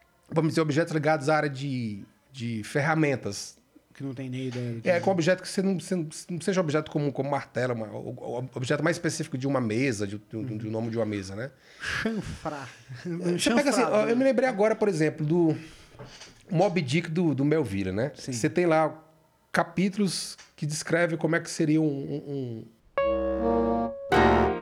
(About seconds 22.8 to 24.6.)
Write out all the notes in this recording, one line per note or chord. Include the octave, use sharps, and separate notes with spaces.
C2 C#5
A#2 A#3
D2 A#2 F3 A#3 D#4 G4 A4 F#5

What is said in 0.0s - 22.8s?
vamos dizer, objetos ligados à área de, de ferramentas, que não tem nem ideia. É, com objeto que você não, você não seja objeto como, como martelo, uma, objeto mais específico de uma mesa, de, de, de, do nome de uma mesa, né? Chanfrar. Você pega assim, eu me lembrei agora, por exemplo, do Mob Dick do, do Melville, né? Sim. Você tem lá capítulos que descrevem como é que seria um, um,